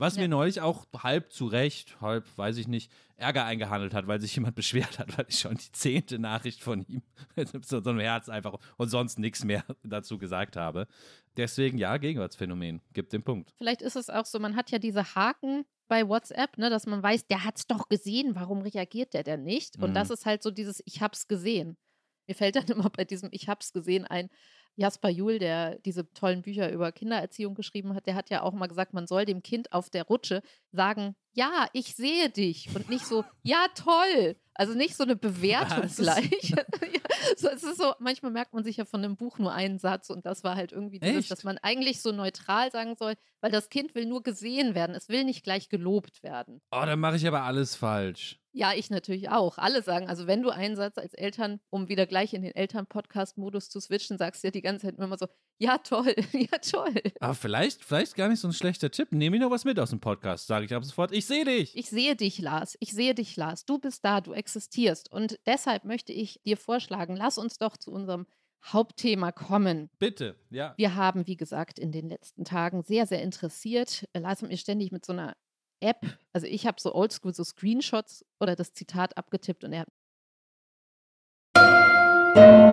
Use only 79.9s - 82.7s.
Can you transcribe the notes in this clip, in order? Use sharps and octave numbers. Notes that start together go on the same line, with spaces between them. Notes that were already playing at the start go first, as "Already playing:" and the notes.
F4 F5
A3 F4 D#5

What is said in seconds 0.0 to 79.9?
Was ja. mir neulich auch halb zu Recht, halb, weiß ich nicht, Ärger eingehandelt hat, weil sich jemand beschwert hat, weil ich schon die zehnte Nachricht von ihm so, so ein Herz einfach und sonst nichts mehr dazu gesagt habe. Deswegen ja, Gegenwartsphänomen, gibt den Punkt. Vielleicht ist es auch so, man hat ja diese Haken bei WhatsApp, ne, dass man weiß, der hat es doch gesehen, warum reagiert der denn nicht? Und mhm. das ist halt so dieses, ich hab's gesehen. Mir fällt dann immer bei diesem Ich hab's gesehen ein, Jasper Juhl, der diese tollen Bücher über Kindererziehung geschrieben hat, der hat ja auch mal gesagt, man soll dem Kind auf der Rutsche sagen, ja, ich sehe dich und nicht so, ja, toll. Also nicht so eine Bewertung Was? gleich. ja, so, es ist so, manchmal merkt man sich ja von einem Buch nur einen Satz und das war halt irgendwie dieses, dass man eigentlich so neutral sagen soll, weil das Kind will nur gesehen werden. Es will nicht gleich gelobt werden. Oh, dann mache ich aber alles falsch. Ja, ich natürlich auch. Alle sagen, also wenn du einen Satz als Eltern, um wieder gleich in den Eltern-Podcast-Modus zu switchen, sagst du ja die ganze Zeit immer so, ja toll, ja toll. Aber vielleicht, vielleicht gar nicht so ein schlechter Tipp. Nehme ich noch was mit aus dem Podcast, sage ich ab sofort. Ich sehe dich. Ich sehe dich, Lars. Ich sehe dich, Lars. Du bist da, du existierst. Und deshalb möchte ich dir vorschlagen, lass uns doch zu unserem Hauptthema kommen. Bitte, ja. Wir haben, wie gesagt, in den letzten Tagen sehr, sehr interessiert. Lars hat mir ständig mit so einer App, also ich habe so oldschool so Screenshots oder das Zitat abgetippt und er hat